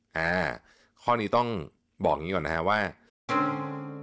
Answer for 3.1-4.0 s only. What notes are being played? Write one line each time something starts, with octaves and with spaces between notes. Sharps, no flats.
D3 G#3 C4 C#4